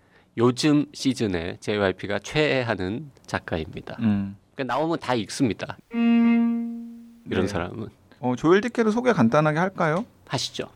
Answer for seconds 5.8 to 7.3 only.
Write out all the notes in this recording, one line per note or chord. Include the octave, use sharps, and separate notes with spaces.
A#3